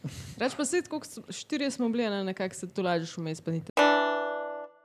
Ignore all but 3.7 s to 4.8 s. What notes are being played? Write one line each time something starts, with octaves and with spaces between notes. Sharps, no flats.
E3 D4